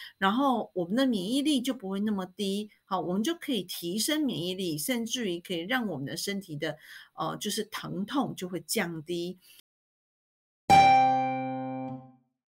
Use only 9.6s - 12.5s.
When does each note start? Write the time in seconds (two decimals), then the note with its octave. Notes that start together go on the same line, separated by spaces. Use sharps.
10.70 C3 G5